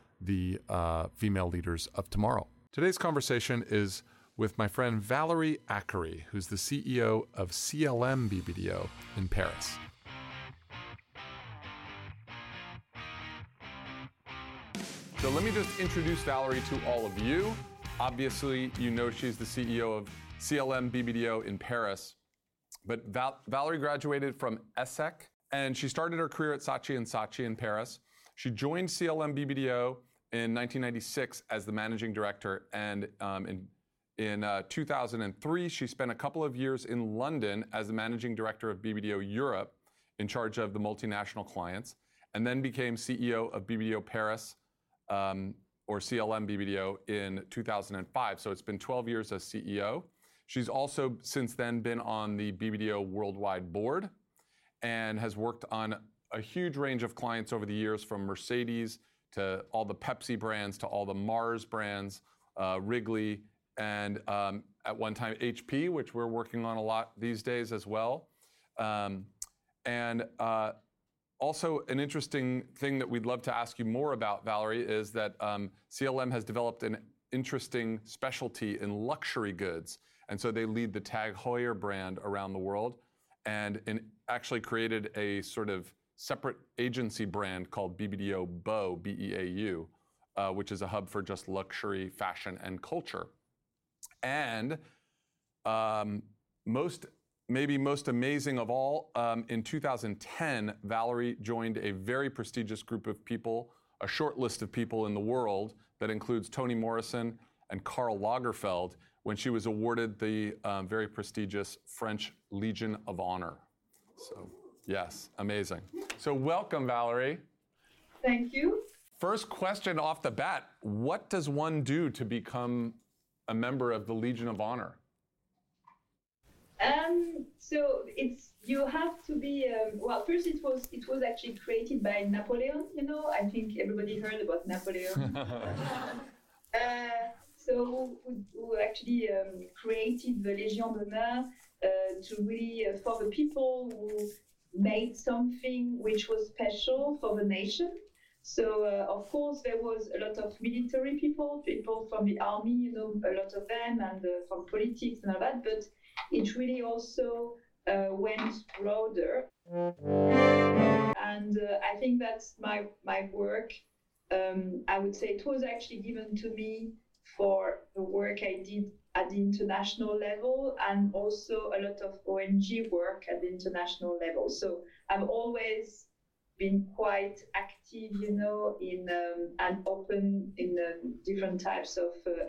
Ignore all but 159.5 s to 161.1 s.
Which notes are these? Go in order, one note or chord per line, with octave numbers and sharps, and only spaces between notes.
F3
G2 D3
C4 D5
C#3 A3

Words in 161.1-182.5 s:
And uh, I think that's my, my work. Um, I would say it was actually given to me for the work I did at the international level and also a lot of ONG work at the international level. So I've always been quite active, you know, in um, and open in um, different types of uh,